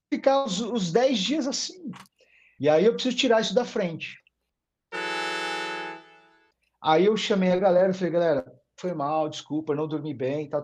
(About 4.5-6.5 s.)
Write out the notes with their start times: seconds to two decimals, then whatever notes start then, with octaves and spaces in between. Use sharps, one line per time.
4.93 E3 F#3 G#4 A4